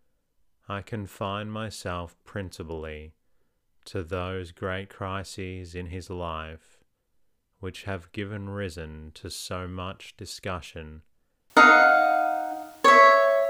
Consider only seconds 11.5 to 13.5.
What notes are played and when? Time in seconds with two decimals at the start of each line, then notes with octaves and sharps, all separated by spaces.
11.57 D#4 F5 F#5
12.84 C#5 E5